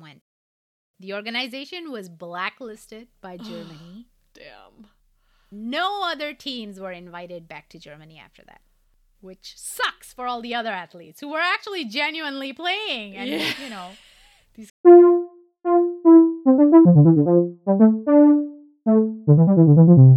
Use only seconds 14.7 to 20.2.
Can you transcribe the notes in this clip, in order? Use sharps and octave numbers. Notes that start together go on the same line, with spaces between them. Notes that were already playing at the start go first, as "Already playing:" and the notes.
F4
F4
E4
C4
D4
E4
F3
D3
E3
D3
F3
G3
A3
D4
A3
D3
E3
G3
E3
D3
E3
F3
C3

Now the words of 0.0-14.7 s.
went. The organization was blacklisted by Germany. Damn. No other teams were invited back to Germany after that, which sucks for all the other athletes who were actually genuinely playing. And, Yeah. you know, these